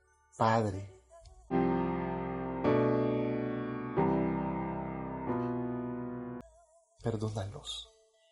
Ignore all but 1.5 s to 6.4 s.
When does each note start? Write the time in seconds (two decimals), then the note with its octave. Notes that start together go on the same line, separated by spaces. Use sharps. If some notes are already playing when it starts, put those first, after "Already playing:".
Already playing: C2 C3 F3 C4 G4
2.64 B2 A3 D4
3.97 C2 C3 E3 G3
5.27 B2 B3 F4